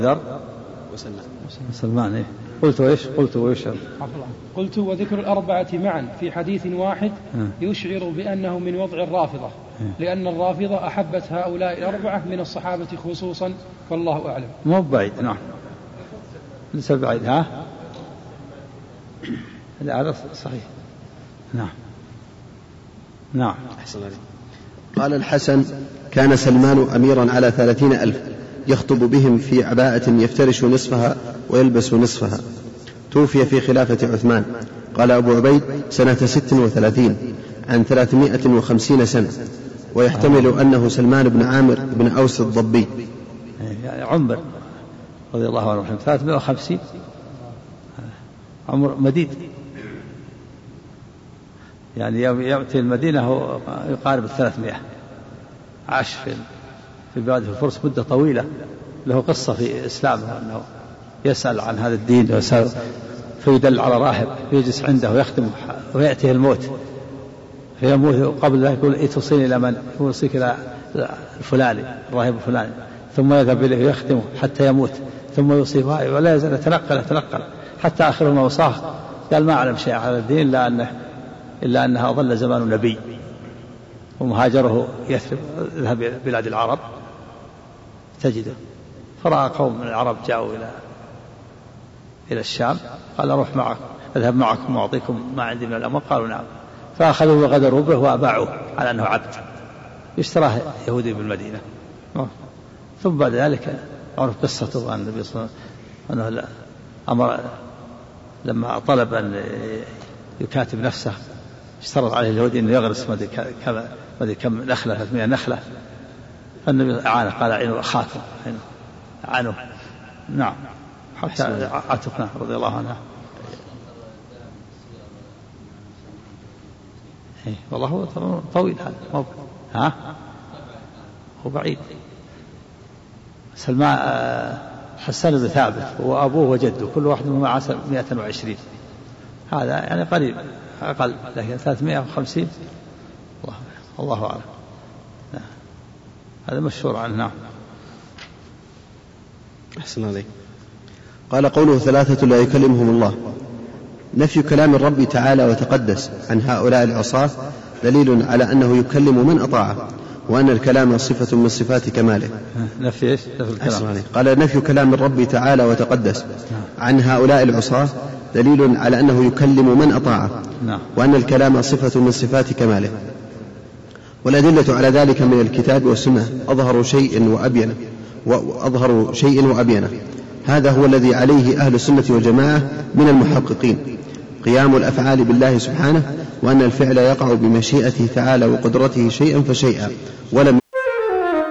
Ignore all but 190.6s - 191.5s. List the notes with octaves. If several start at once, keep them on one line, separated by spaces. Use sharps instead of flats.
C5
A#4
A4
F#4
F4
D#4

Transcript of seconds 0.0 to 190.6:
ذر وسلمان. سلمان إيه. قلت وإيش؟ قلت وإيش؟ قلت وذكر الأربعة معا في حديث واحد يشعر بأنه من وضع الرافضة لأن الرافضة أحبت هؤلاء الأربعة من الصحابة خصوصا والله أعلم. مو بعيد نعم. ليس بعيد ها؟ لا هذا صحيح. نعم. نعم. أحسن عليك. قال الحسن كان سلمان أميرا على ثلاثين ألف. يخطب بهم في عباءة يفترش نصفها ويلبس نصفها. توفي في خلافة عثمان. قال أبو عبيد سنة ست وثلاثين عن ثلاثمائة وخمسين سنة. ويحتمل أنه سلمان بن عامر بن أوس الضبي. يعني عمر رضي الله عنه 350 عمر مديد. يعني يأتي المدينة يقارب الثلاثمائة. عاش في في بلاد الفرس مدة طويلة. له قصة في إسلامه أنه يسأل عن هذا الدين ويسأل فيدل على راهب فيجلس عنده ويختم ويأتيه الموت. فيموت قبل ذلك يقول إيه توصيني إلى من؟ يوصيك إلى الفلاني الراهب الفلاني. ثم يذهب إليه ويختمه حتى يموت. ثم يوصيه ولا يزال يتنقل يتنقل. حتى آخر ما وصاه قال ما أعلم شيء على الدين إلا أنه إلا أنها ظل زمان نبي. ومهاجره يثرب ذهب إلى بلاد العرب. تجده. فرأى قوم من العرب جاءوا إلى إلى الشام. قال أروح معك أذهب معكم وأعطيكم ما عندي من الأموال قالوا نعم. فأخذوه وغدروا به وأباعوه على أنه عبد. يشتراه يهودي بالمدينة. ثم بعد ذلك عرف قصته عن النبي صلى الله عليه وسلم أنه أمر لما طلب أن يكاتب نفسه اشترط عليه اليهودي أنه يغرس ما أدري كم نخلة 300 نخلة. فالنبي أعانه قال أعينوا أخاكم أعانوا نعم. حتى عاتقنا رضي الله عنها إيه والله هو طويل هذا. ها؟ هو بعيد. سلمان آه، حسان بن ثابت وأبوه وجده كل واحد منهم عاش 120 هذا يعني قريب أقل لكن 350 الله أعلم. نعم. هذا مشهور عنه نعم. أحسن عليك. قال قوله ثلاثة لا يكلمهم الله. نفي كلام الرب تعالى وتقدس عن هؤلاء العصاة دليل على أنه يكلم من أطاعه وأن الكلام صفة من صفات كماله. نفي إيش؟ نفي الكلام. قال نفي كلام الرب تعالى وتقدس عن هؤلاء العصاة دليل على أنه يكلم من أطاعه نعم. وأن الكلام صفة من صفات كماله. والأدلة على ذلك من الكتاب والسنة. أظهر شيء وأبينه. وأظهر شيء وأبينه. هذا هو الذي عليه أهل السنة والجماعة من المحققين. قيام الأفعال بالله سبحانه وأن الفعل يقع بمشيئته تعالى وقدرته شيئا فشيئا ولم